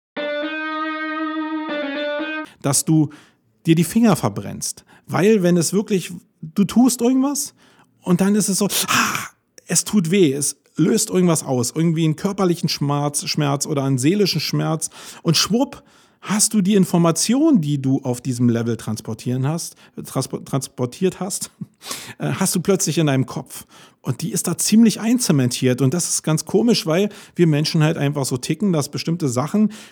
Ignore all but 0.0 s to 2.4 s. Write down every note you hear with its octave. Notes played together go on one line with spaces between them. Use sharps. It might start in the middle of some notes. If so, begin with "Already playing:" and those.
D4
D#4
D4
C#4
D4
D#4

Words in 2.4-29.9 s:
dass du dir die Finger verbrennst. Weil wenn es wirklich, du tust irgendwas und dann ist es so, ah, es tut weh, es löst irgendwas aus, irgendwie einen körperlichen Schmerz, Schmerz oder einen seelischen Schmerz und schwupp, hast du die Information, die du auf diesem Level transportieren hast, transportiert hast, äh, hast du plötzlich in deinem Kopf. Und die ist da ziemlich einzementiert. Und das ist ganz komisch, weil wir Menschen halt einfach so ticken, dass bestimmte Sachen,